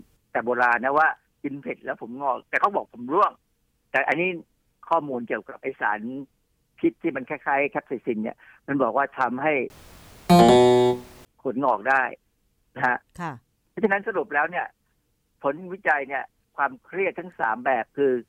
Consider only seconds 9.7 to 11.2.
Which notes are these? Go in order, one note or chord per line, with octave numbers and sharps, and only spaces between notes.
F3
A#2
B2